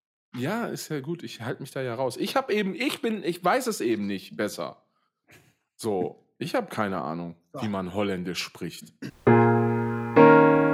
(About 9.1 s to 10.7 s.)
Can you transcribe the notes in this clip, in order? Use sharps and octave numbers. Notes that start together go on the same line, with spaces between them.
A#2 A#3 F4 G#4
D#3 A#3 C#4 A#4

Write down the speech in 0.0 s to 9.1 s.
Ja, ist ja gut. Ich halte mich da ja raus. Ich habe eben, ich bin, ich weiß es eben nicht besser. So, ich habe keine Ahnung, wie man Holländisch spricht.